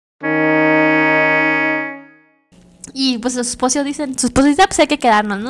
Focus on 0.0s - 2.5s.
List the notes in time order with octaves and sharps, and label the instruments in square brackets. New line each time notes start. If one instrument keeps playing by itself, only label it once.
[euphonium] D#3 [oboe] C#4 [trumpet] D#4